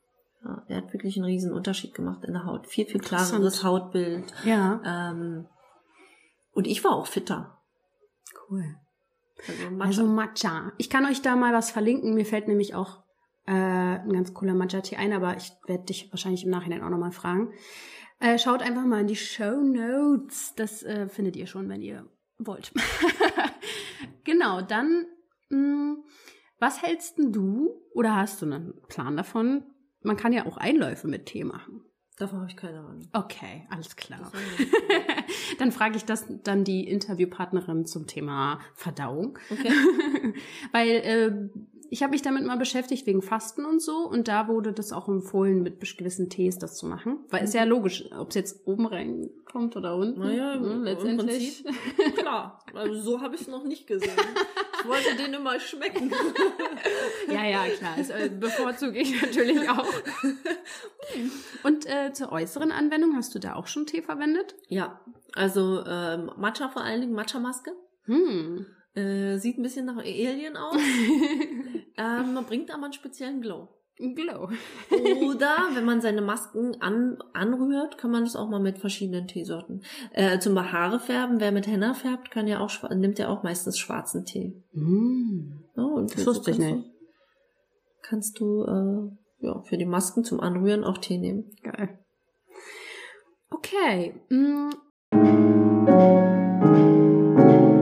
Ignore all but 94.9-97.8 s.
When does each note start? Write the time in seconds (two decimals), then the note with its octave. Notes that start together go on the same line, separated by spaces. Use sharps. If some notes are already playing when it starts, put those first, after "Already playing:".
95.12 A2 G#3 D#4
95.87 F#3 C#4 F#4 C#5
96.61 D#3 G#3 D#4 G#4
97.36 C3 D#3 A3 C#4 F#4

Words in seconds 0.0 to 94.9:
ja, der hat wirklich einen riesen Unterschied gemacht in der Haut. Viel, viel klareres Hautbild. Ja. Ähm, und ich war auch fitter. Cool. Also Matcha. also Matcha. Ich kann euch da mal was verlinken. Mir fällt nämlich auch äh, ein ganz cooler Matcha-Tee ein, aber ich werde dich wahrscheinlich im Nachhinein auch nochmal fragen. Äh, schaut einfach mal in die Show Notes. Das äh, findet ihr schon, wenn ihr wollt. genau, dann mh, hm, was hältst denn du oder hast du einen Plan davon? Man kann ja auch Einläufe mit Tee machen. Davon habe ich keine Ahnung. Okay, alles klar. dann frage ich das dann die Interviewpartnerin zum Thema Verdauung. Okay. Weil äh, ich habe mich damit mal beschäftigt wegen Fasten und so und da wurde das auch empfohlen, mit gewissen Tees das zu machen. Weil ist ja logisch, ob es jetzt oben reinkommt oder unten. Naja, ne, letztendlich. klar, also so habe ich es noch nicht gesehen. Ich wollte den immer schmecken. ja, ja, klar. Das äh, bevorzuge ich natürlich auch. Und äh, zur äußeren Anwendung hast du da auch schon Tee verwendet? Ja, also ähm, Matcha vor allen Dingen, Matcha-Maske. Hm. Äh, sieht ein bisschen nach Alien aus. ähm, man bringt aber einen speziellen Glow. Glow. Oder wenn man seine Masken an, anrührt, kann man das auch mal mit verschiedenen Teesorten. Äh, zum Haare färben, wer mit Henna färbt, kann ja auch nimmt ja auch meistens schwarzen Tee. Mm. Ja, und das wusste ich nicht. kannst du äh, ja für die Masken zum Anrühren auch Tee nehmen. Geil. Okay. Mm,